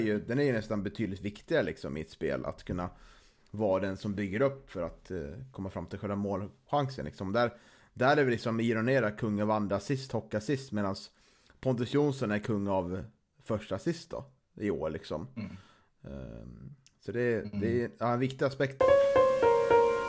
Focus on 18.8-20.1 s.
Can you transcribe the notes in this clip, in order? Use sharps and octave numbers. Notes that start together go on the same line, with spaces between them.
C5
C#5
C5
A#4
A#4